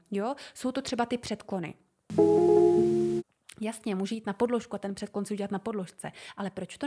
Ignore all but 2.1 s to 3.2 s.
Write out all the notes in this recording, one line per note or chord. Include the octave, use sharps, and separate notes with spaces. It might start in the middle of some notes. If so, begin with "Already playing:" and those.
Already playing: G#2 E3 G#3
E4 G#4
F4
G#4
F4
F2 D3 A3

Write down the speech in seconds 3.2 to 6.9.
Jasně, může jít na podložku a ten předklon si udělat na podložce, ale proč to